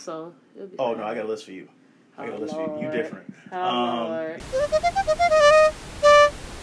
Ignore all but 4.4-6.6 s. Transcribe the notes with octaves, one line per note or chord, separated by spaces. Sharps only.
C5
D5
D#5
F5
G5
D#5
F5
D#5
D5
D#5
D5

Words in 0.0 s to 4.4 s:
So. it'll be oh no, I got a list for you. I got a Oh, list for you. You Lord. different. Oh, um, Lord.